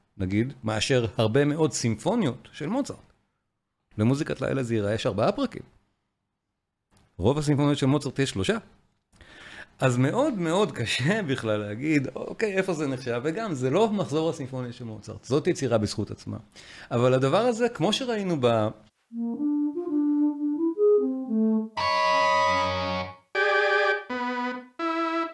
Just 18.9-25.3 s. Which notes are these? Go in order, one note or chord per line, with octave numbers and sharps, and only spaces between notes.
A#3
D4
F4
D4
D4
E4
G#4
C4
A3
F#2 C#5 D#5 B5
G4 G#4 D5
B3
E4